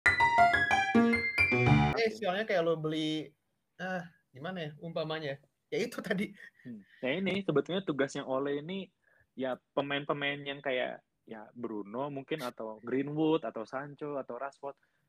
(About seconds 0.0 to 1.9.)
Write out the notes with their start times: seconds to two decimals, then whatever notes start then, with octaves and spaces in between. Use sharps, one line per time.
0.06 B6
0.20 A#5
0.38 F5
0.53 G#6
0.71 G5
0.95 A#3
1.13 C7
1.38 D7
1.52 B2
1.66 D2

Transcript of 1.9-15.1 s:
Eh, soalnya kayak lu beli ah gimana ya umpamanya? Ya itu tadi. Hmm. Ya ini sebetulnya tugasnya Ole ini ya pemain-pemain yang kayak ya Bruno mungkin atau Greenwood atau Sancho atau Rashford